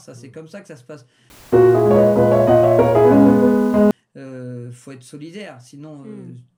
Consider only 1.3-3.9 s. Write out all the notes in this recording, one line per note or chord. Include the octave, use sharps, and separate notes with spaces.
A#2 F#4 A#4
E4 G#4
G#3
C#5
B4 D#5
A#2 B4 D#5
C#5 E5
A#2 D#5 F#5
C#5 E5
A#2 A#4 C#5
E4 G#4
B3
G#3 C#4
B3
B3
G#3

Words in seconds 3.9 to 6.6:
Euh, faut être solidaire, sinon Mm.